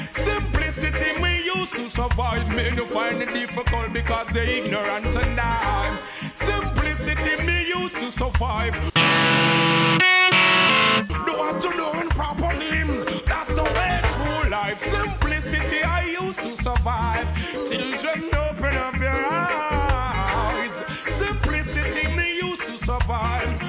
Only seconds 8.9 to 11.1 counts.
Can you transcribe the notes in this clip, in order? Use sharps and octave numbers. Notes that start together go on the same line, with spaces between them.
C#2 E3
F#4
F#3 E4
A3 C5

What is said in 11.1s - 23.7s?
Do what you doing properly. That's the way through life. Simplicity I used to survive. Children, open up your eyes. Simplicity me used to survive.